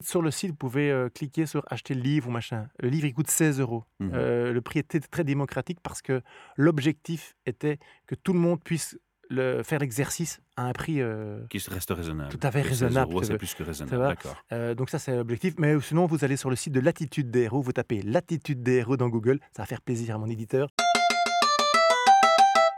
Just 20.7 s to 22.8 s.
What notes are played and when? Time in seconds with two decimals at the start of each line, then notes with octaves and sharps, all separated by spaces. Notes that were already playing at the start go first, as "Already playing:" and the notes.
20.79 F5
20.95 F5
21.10 F5
21.26 F5
21.42 D5
21.59 D5
21.74 E5
21.90 B4
22.07 G5
22.23 E5
22.38 G5
22.55 E5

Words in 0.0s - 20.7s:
Sur le site, vous pouvez euh, cliquer sur acheter le livre ou machin. Le livre, il coûte 16 euros. Mhm. Euh, le prix était très démocratique parce que l'objectif était que tout le monde puisse le, faire l'exercice à un prix. euh, Qui reste raisonnable. Tout à fait Et 16 raisonnable, C'est plus que raisonnable, d'accord. euh, donc ça, c'est l'objectif. Mais sinon, vous allez sur le site de Latitude des héros, vous tapez Latitude des héros dans Google, ça va faire plaisir à mon éditeur.